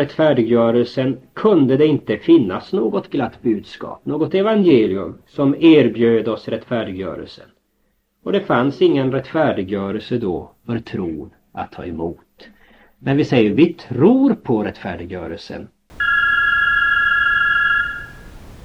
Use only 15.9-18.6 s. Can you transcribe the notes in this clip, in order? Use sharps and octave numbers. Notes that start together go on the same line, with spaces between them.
F6 G#6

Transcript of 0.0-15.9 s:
rättfärdiggörelsen kunde det inte finnas något glatt budskap, något evangelium som erbjöd oss rättfärdiggörelsen. Och det fanns ingen rättfärdiggörelse då för tron att ta emot. Men vi säger vi tror på rättfärdiggörelsen.